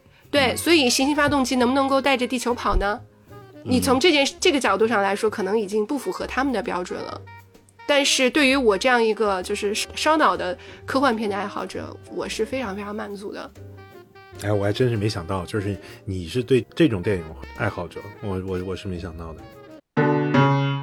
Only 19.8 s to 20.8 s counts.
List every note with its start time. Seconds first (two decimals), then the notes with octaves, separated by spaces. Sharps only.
19.97 B2 D3
20.34 C#3